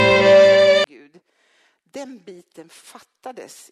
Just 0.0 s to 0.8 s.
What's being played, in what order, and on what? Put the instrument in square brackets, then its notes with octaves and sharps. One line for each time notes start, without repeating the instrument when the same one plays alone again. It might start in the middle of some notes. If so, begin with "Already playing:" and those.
Already playing: [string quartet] A2 G3 C5
D5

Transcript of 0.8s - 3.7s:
Gud. Den biten fattades